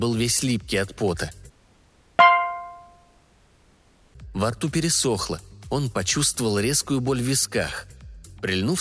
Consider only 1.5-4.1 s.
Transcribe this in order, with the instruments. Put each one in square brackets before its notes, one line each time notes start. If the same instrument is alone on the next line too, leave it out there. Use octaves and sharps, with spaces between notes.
[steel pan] F5 C6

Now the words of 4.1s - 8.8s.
Во рту пересохло. Он почувствовал резкую боль в висках. Прильнув